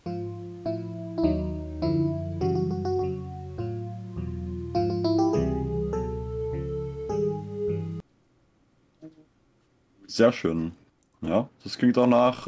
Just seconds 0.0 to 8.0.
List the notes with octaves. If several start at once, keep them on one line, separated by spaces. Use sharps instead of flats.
G#2 F3 F4
A2 F3 E4
E4
D#2 D#3 F#3 D#4
F#2 D3 F3 E4
F#2 C#3 E3 G3 F#4
F#4
F#4
F#4
F2 C#3 F#3 F#4
A2 F#3 F4
E2 B2 F#3
G#2 F3 F4
F4
E4
G4
C#2 C3 E3 G3 G#4
C#2 B2 F#3 A4
C#2 C#3 F3
G#2 D#3 G3 G#4
G2 E3 G3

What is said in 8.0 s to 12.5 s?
Sehr schön. Ja, das klingt auch nach.